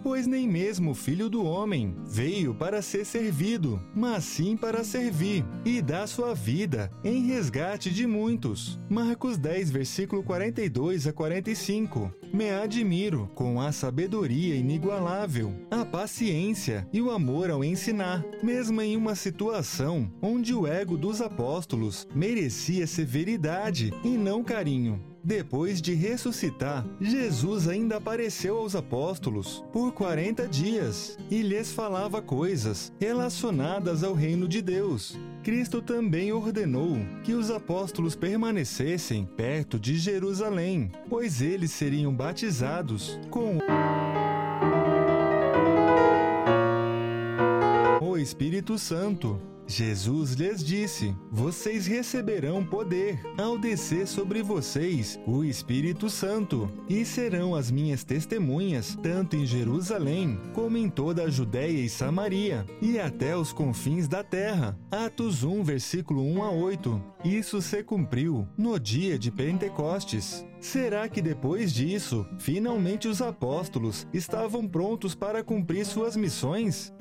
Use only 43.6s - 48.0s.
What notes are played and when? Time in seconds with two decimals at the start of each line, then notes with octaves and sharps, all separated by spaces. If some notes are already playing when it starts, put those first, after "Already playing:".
Already playing: G4
43.68 G2 D#3
44.15 G#4
44.61 E2 D#3 G4
44.72 E4
44.85 D#4
44.91 G4
44.95 E4
45.08 E4
45.19 G4
45.31 D#5
45.41 C#5
45.54 G#2 E3 B4
45.65 E4
45.76 G#4
45.88 B4
45.97 A#4
46.04 G#4
46.14 A#4
46.46 A#2 C#5
47.38 A#2 B4
47.61 G#4
47.74 A#4
47.84 B4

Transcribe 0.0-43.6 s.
Pois nem mesmo o filho do homem veio para ser servido, mas sim para servir e dar sua vida em resgate de muitos. Marcos 10, versículo 42 a 45. Me admiro com a sabedoria inigualável, a paciência e o amor ao ensinar, mesmo em uma situação onde o ego dos apóstolos merecia severidade e não carinho. Depois de ressuscitar, Jesus ainda apareceu aos apóstolos por 40 dias e lhes falava coisas relacionadas ao reino de Deus. Cristo também ordenou que os apóstolos permanecessem perto de Jerusalém, pois eles seriam batizados com